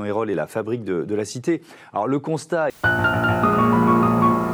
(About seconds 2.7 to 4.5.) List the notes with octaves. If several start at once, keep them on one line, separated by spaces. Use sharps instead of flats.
A#1 F#6
A#1
F6
A#1
A#1 F6
G#3 D#6
D#6
A#2 C#6
F3 B5
A#2 C#6
A#2 D#6
F3 C#6
A#2